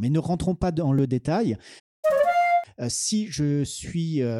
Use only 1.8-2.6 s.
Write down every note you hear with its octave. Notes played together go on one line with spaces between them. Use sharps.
D#5
C#5
D5
F5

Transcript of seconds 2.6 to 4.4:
si je suis,